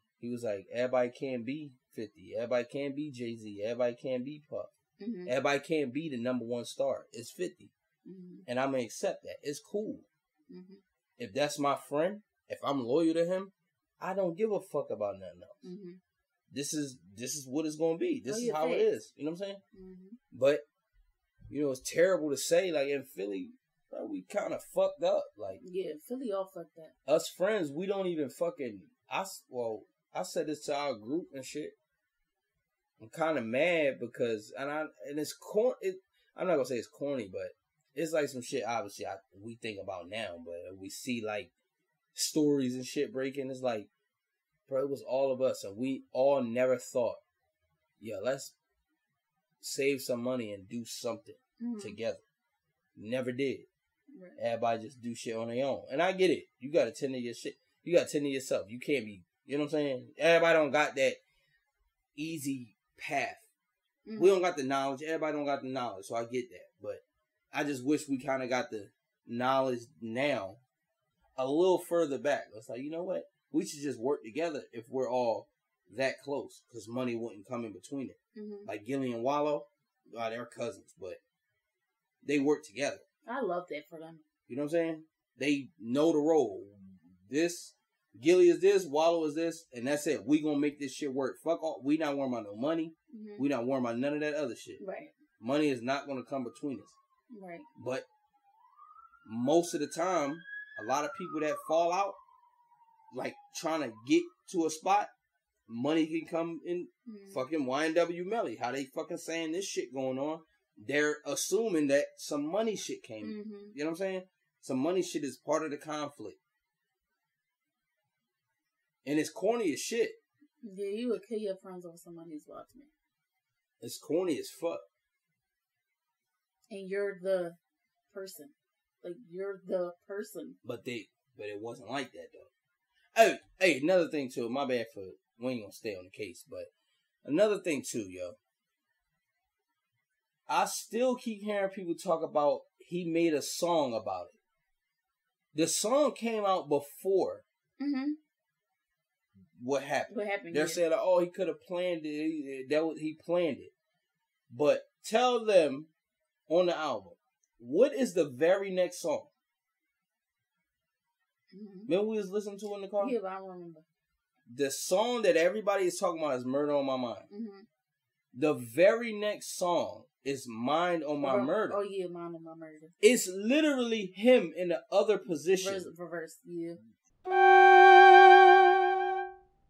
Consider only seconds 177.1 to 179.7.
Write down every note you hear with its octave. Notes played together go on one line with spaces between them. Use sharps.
F#4 G5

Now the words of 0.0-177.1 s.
He was like, everybody can't be Fifty. Everybody can't be Jay Z. Everybody can't be Puff. Mhm. Everybody can't be the number one star. It's Fifty, Mhm. and I'm gonna accept that. It's cool. Mhm. If that's my friend, if I'm loyal to him, I don't give a fuck about nothing else. Mhm. This is this is what it's gonna be. This Oh, is how it facts. is. You know what I'm saying? Mhm. But you know, it's terrible to say. Like in Philly, bro, we kind of fucked up. Like Yeah, Philly all fucked that. us friends, we don't even fucking. I well, I said this to our group and shit. I'm kind of mad because, and I and it's corn. It, I'm not gonna say it's corny, but it's like some shit. Obviously, I, we think about now, but we see like stories and shit breaking. It's like, bro, it was all of us, and we all never thought, yeah, let's save some money and do something Mhm. together. Never did. Right. Everybody just do shit on their own. And I get it. You gotta tend to your shit. You gotta tend to yourself. You can't be you know what I'm saying? Everybody don't got that easy path. Mhm. We don't got the knowledge. Everybody don't got the knowledge. So I get that. But I just wish we kinda got the knowledge now a little further back. It's like, you know what? We should just work together if we're all that close. Because money wouldn't come in between it. Mhm. Like Gillie and Wallo, oh, they're cousins, but they work together. I love that for them. You know what I'm saying? They know the role. This Gillie is this, Wallo is this, and that's it. We gonna make this shit work. Fuck all. We not worrying about no money. Mhm. We not worrying about none of that other shit. Right. Money is not gonna come between us. Right. But most of the time, a lot of people that fall out, like trying to get to a spot, money can come in. Mhm. Fucking YNW Melly, how they fucking saying this shit going on? They're assuming that some money shit came. Mhm. You know what I'm saying? Some money shit is part of the conflict. And it's corny as shit. Yeah, you would kill your friends over somebody who's watching it. It's corny as fuck. And you're the person. Like, you're the person. But they but it wasn't like that though. Hey, hey, another thing too, my bad for we ain't gonna stay on the case, but another thing too, yo. I still keep hearing people talk about he made a song about it. The song came out before Mm-hmm. What happened. What happened? They're yeah. saying, "Oh, he could have planned it. That was, he planned it." But tell them on the album, what is the very next song? Mhm. Remember we was listening to in the car. Yeah, but I don't remember. The song that everybody is talking about is "Murder on My Mind." Mm-hmm. The very next song is "Mind on My Murder." Oh, yeah, Mind on My Murder. It's literally him in the other position Reverse, reverse, yeah.